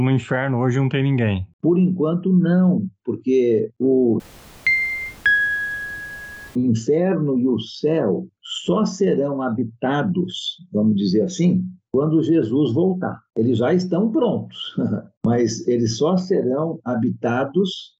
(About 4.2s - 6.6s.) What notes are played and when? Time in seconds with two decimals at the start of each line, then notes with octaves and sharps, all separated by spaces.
4.67 C7
5.26 G#6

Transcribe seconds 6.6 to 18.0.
inferno e o céu só serão habitados, vamos dizer assim, quando Jesus voltar. Eles já estão prontos, mas eles só serão habitados